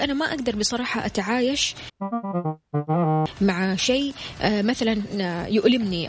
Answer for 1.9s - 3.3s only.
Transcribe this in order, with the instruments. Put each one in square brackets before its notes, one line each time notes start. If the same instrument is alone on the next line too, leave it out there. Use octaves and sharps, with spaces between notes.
[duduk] G3
A#3
G3
F3
D#3
D3
D#3
F3
D#3